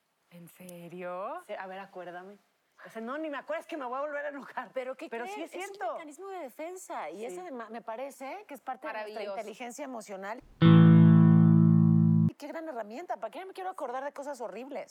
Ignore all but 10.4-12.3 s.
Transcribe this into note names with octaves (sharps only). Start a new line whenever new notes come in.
A2 E3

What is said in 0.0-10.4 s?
¿En serio? "Sí, a ver, acuérdame. O sea, no, ni me acuerdas que me voy a volver a enojar. Pero ¿qué Pero sí es un cierto. mecanismo de defensa y ese ma- me parece que es parte de nuestra inteligencia emocional